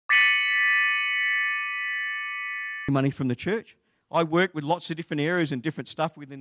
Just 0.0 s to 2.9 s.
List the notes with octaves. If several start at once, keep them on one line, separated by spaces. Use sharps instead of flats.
D6 A6 B6 C#7 D#7 F#7